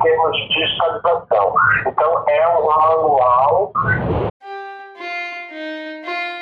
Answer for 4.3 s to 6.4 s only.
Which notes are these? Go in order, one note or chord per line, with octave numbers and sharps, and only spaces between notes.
G4
F4
D#4
F4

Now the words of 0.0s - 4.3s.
termos de digitalização. Então, é um manual